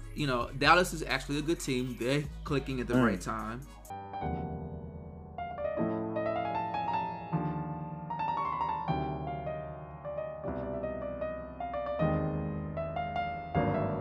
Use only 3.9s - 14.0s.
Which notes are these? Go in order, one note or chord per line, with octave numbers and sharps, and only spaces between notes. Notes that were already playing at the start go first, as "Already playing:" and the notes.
Already playing: G2 G5
G5
E1 D2 C3 F3 A#3 F#5
F5
F5
D5
D#5
A2 F3 A3 C#4 E4 D#5
D#5
E5
F5
G#5
A5
G#5
A#5
A5
D#2 D3 F3
A#5
A5
A#5
C#6
C6
B5
A#5
A5
D2 C3 D#3 F#3 G5
F5
D#5
D5
D#5
C2 B2 G3 D5
D5
E5
D#5
D5
D#5
F5
D5
D5
E1 D#2 D#3 G#3 C4 D#5
E5
F5
F5
G#1 G2 D3 F#3 A#3 F5
E5